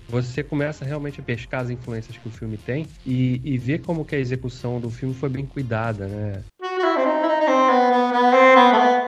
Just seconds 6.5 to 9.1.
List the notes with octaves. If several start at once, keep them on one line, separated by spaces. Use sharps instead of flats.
F#4
F#4
E4
C4
D#4
E4
D#4
D#4
C4
B3
B3
B3
C4
B3
A3
B3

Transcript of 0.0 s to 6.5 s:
você começa realmente a pescar as influências que o filme tem e, e ver como que a execução do filme foi bem cuidada, né?